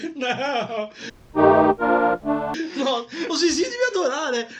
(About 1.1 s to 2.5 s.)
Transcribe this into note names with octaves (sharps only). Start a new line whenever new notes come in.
G2 D#3 A3 D#4 G4
F3 A#3 D4 F4 A#4
D3 A3 D4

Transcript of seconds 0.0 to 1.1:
não,